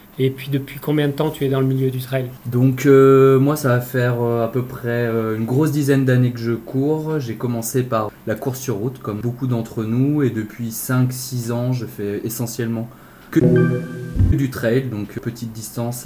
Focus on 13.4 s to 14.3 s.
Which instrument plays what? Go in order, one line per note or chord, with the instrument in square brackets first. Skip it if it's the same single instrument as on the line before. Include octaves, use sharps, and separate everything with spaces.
[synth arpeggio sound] B2 E3
D6 G6
[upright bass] F#2 C4